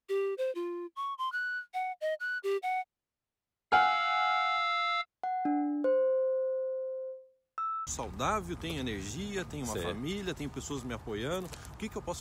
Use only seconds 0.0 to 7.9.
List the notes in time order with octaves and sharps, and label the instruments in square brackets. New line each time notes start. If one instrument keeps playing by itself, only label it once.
[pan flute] G4
C5
F4
C#6
C6
F#6
F#5
D#5
F#6
G4
F#5
[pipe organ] F5 E6 [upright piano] F#5 G#5 F6
[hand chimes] F#5
D4
C5
E6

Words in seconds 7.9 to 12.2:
saudável, tenho energia, tenho uma Sim. família, tenho pessoas me apoiando. O que, que eu posso